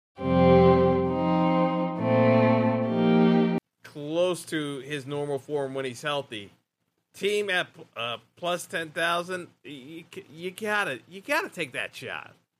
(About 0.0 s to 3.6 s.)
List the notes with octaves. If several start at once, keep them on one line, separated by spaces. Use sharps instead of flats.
F2 C3 G3 C4 G4
F3 C4 D#4
A#2 A3 C4
F3 A#3 D#4 G4